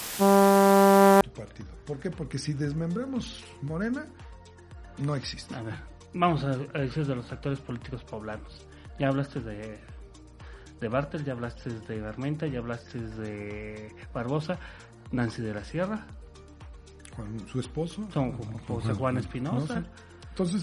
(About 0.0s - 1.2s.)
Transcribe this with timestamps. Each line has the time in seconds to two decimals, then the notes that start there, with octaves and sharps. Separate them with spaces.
0.22 G3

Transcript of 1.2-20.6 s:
tu partido. ¿Por qué? Porque si desmembramos Morena, no existe. A ver, vamos a, decir de los actores políticos poblanos. Ya hablaste de, de Bartel, ya hablaste de Armenta, ya hablaste de Barbosa, Nancy de la Sierra, Juan, su esposo. Son José Juan Espinosa. Entonces,